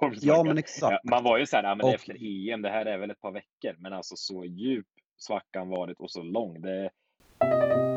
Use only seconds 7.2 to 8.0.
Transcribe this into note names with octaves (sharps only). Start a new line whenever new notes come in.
C3 E5
D#5
D5
C3 D#5